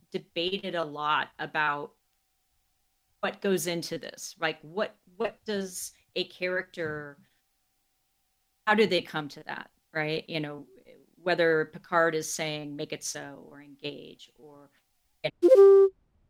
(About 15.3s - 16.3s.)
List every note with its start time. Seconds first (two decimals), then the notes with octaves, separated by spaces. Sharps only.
15.43 F4
15.49 C5
15.56 G4